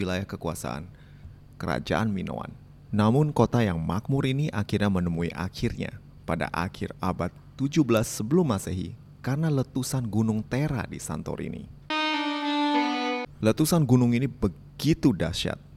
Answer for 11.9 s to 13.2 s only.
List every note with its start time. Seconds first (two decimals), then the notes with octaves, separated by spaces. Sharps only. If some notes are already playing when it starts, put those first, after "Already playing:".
Already playing: D#4
12.14 D4
12.45 D4
12.75 B3